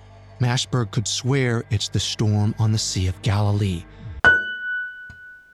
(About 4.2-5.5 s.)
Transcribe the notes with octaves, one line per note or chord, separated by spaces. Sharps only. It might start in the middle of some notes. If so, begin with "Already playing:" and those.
F#6